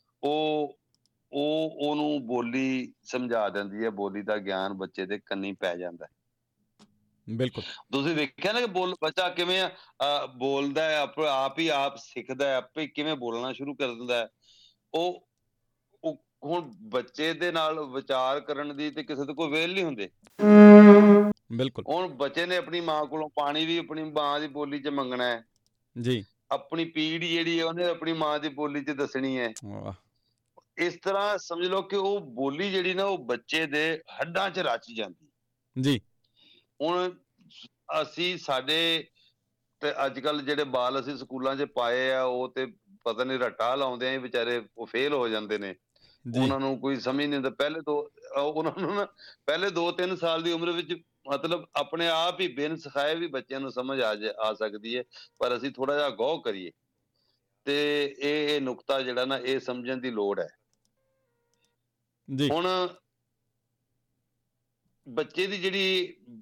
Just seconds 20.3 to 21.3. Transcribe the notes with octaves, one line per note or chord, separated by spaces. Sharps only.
G#3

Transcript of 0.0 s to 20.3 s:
ਉਹ ਉਹ ਉਹਨੂੰ ਬੋਲੀ ਸਮਝਾ ਦਿੰਦੀ ਹੈ। ਬੋਲੀ ਦਾ ਗਿਆਨ ਬੱਚੇ ਦੇ ਕੰਨੀ ਪੈ ਜਾਂਦਾ ਬਿਲਕੁਲ। ਤੁਸੀਂ ਵੇਖਿਆ ਨਾ ਕਿ ਬੋਲ ਬੱਚਾ ਕਿਵੇਂ ਬੋਲਦਾ ਹੈ ਆਪ ਹੀ ਆਪ ਸਿੱਖਦਾ ਹੈ ਆਪੇ ਕਿਵੇਂ ਬੋਲਣਾ ਸ਼ੁਰੂ ਕਰ ਦਿੰਦਾ ਹੈ। ਉਹ ਹੁਣ ਬੱਚੇ ਦੇ ਨਾਲ ਵਿਚਾਰ ਕਰਨ ਦੀ ਤੇ ਕਿਸੇ ਦੇ ਕੋਈ ਵੇਲ ਨਹੀਂ ਹੁੰਦੇ।